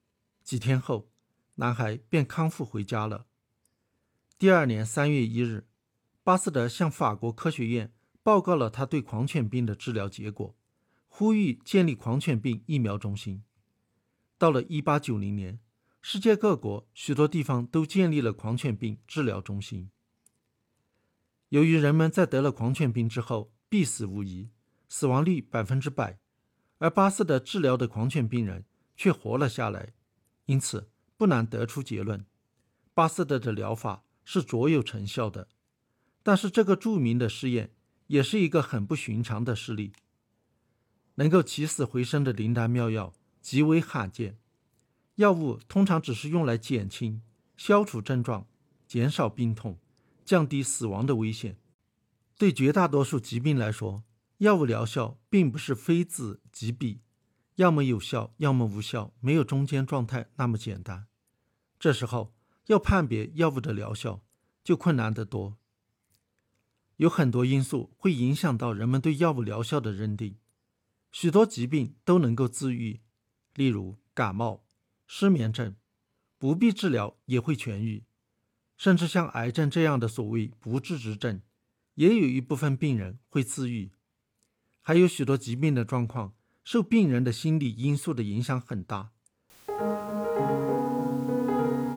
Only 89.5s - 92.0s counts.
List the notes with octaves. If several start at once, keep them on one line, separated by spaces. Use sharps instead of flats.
G#4
G#3 A#4
G#3
A#4
C#3 G#4
A#4
B3 G#4
C#3
B3
G#4
C#3 A#4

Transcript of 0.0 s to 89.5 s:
几天后，男孩便康复回家了。第二年三月一日，巴斯德向法国科学院报告了他对狂犬病的治疗结果，呼吁建立狂犬病疫苗中心。到了一八九零年，世界各国许多地方都建立了狂犬病治疗中心。由于人们在得了狂犬病之后必死无疑，死亡率百分之百，而巴斯德治疗的狂犬病人却活了下来。因此，不难得出结论：巴斯德的疗法是卓有成效的。但是，这个著名的试验也是一个很不寻常的事例。能够起死回生的灵丹妙药极为罕见。药物通常只是用来减轻、消除症状、减少病痛、降低死亡的危险。对绝大多数疾病来说，药物疗效并不是非此即彼。要么有效，要么无效，没有中间状态那么简单。这时候要判别药物的疗效就困难得多。有很多因素会影响到人们对药物疗效的认定。许多疾病都能够自愈，例如感冒、失眠症，不必治疗也会痊愈。甚至像癌症这样的所谓不治之症，也有一部分病人会自愈。还有许多疾病的状况。受病人的心理因素的影响很大，